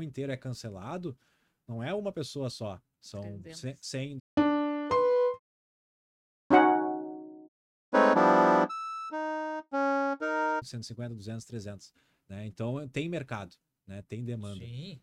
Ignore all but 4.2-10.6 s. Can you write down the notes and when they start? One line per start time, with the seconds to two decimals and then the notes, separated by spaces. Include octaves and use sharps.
4.37 D4
4.91 B4 C6
6.50 C#4 D#4 F#4 F#5
7.94 G#3 A3 C4 D#4 B4 C#5
8.15 F3 G3 B3 D4 E4
8.70 E6
9.12 D#4
9.73 C#4
10.21 D#4 A#4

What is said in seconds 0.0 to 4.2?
inteiro é cancelado, não é uma pessoa só. São 300. 100,